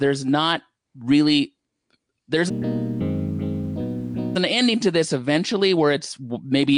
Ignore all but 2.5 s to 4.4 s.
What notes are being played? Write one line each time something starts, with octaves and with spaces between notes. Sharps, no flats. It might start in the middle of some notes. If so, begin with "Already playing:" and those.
Already playing: B2 G3 A#3 D#4
B2 G3 A#3 D#4
F#2 D#3 G#3 C4
F#2 D#3 G#3 C4
A#2 F#3 B3 D#4
A#2 F#3 B3 D#4